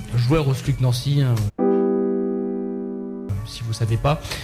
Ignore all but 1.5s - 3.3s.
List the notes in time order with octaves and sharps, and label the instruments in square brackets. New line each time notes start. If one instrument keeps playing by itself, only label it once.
[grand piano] G3 B3 E4 G4